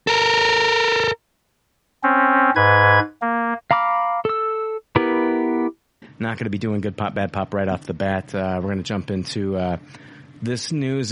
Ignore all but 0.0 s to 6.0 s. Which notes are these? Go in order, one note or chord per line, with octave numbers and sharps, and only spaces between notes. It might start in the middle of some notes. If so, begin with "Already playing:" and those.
A4 A#4
C4 C#4
G#2 B4 G#6
A#3
F5 A#5 B5 D6 F6
A4 E6
B3 E4 G4 A#4 B4